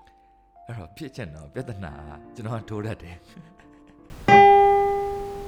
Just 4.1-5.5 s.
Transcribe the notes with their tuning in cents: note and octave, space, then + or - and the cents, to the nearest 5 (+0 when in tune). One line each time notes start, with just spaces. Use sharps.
G4 +40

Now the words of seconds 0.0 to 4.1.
အဲ့တော့ဖြစ်ချက်တော့ပြဿနာကျွန်တော်ထိုးတတ်တယ်